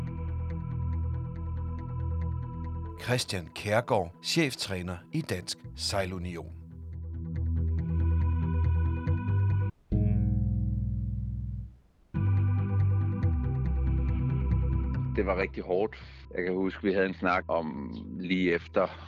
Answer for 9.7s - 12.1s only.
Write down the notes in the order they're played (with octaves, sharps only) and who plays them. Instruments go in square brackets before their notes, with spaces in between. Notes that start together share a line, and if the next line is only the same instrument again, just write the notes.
[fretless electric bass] B1 G#2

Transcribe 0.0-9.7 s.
Christian Kærgaard, cheftræner i Dansk Sejlunion.